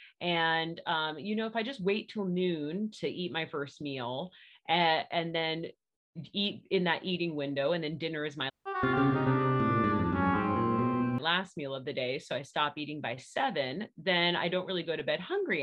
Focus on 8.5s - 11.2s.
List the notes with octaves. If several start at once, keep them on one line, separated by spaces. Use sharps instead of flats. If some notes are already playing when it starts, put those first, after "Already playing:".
G4
F#4
C3 F4
C#3 G4
C3 D#4
C3 D4
A2
A#2
G#2
F2
F#2 C#4
G#2 C4
A#2
B2